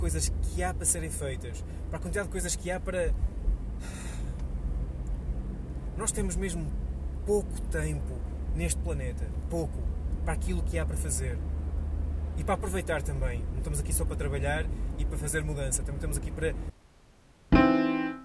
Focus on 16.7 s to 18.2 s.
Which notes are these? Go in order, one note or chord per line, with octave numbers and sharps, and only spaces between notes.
E3 C4 D#4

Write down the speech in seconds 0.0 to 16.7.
coisas que há para serem feitas, para a quantidade de coisas que há para. Nós temos mesmo pouco tempo neste planeta, pouco, para aquilo que há para fazer. E para aproveitar também. Não estamos aqui só para trabalhar e para fazer mudança, também estamos aqui para,